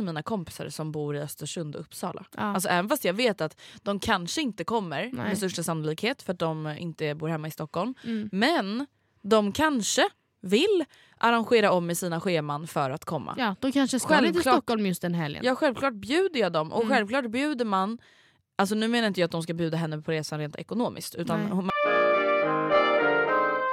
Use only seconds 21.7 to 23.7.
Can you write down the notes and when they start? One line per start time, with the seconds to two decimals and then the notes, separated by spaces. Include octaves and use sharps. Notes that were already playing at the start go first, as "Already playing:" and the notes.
Already playing: D5
21.84 A#2 F3 G#3 D4
22.13 A#2 G3 D4
22.40 D#3 G#3 C4
22.69 A#2 G3 C4 D#4 D5
22.97 G2 D3 F3 A#4
23.26 D3 G#3 C4 D#4 C5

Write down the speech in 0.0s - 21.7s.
mina kompisar som bor i Östersund och Uppsala. Ja. Alltså även fast jag vet att de kanske inte kommer Nej. med största sannolikhet för att de inte bor hemma i Stockholm. Mm. Men de kanske vill arrangera om i sina scheman för att komma. Ja, de kanske ska ner till Självklart. Stockholm just den helgen. Ja självklart bjuder jag dem och Mm. självklart bjuder man Alltså nu menar inte jag att de ska bjuda henne på resan rent ekonomiskt utan